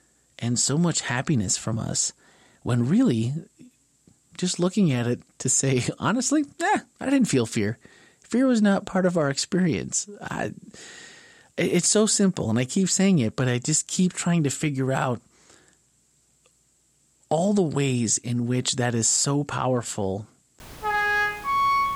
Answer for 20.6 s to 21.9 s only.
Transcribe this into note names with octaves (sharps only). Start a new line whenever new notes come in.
G#4
C#6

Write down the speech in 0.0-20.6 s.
and so much happiness from us when really just looking at it to say honestly eh, i didn't feel fear fear was not part of our experience I, it's so simple and i keep saying it but i just keep trying to figure out all the ways in which that is so powerful,